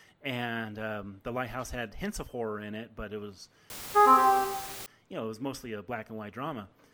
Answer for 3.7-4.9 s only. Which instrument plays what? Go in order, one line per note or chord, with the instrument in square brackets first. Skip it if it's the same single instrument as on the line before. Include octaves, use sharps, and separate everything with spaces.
[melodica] G#4
C4
G4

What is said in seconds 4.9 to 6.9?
you know, it was mostly a black and white drama.